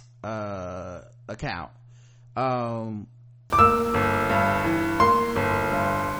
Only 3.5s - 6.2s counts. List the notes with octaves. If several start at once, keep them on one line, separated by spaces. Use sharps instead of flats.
D6
A#3 E6
G1
G2
E3
A#3 C6
G1
G2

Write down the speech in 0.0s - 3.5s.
uh, account. Um,